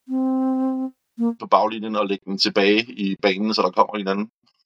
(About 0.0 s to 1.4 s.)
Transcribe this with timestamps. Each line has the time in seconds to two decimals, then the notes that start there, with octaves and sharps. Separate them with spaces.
0.08 C4
1.18 A#3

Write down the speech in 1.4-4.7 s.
på baglinjen og lægge den tilbage i banen, så der kommer en anden